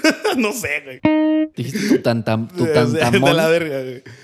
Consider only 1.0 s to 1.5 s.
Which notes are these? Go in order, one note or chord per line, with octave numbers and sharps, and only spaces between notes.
D#4